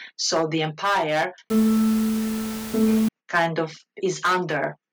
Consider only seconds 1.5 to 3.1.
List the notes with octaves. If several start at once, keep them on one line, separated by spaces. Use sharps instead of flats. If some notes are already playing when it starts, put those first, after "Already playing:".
Already playing: A3 A4
A3 A4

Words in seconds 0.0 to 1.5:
So the empire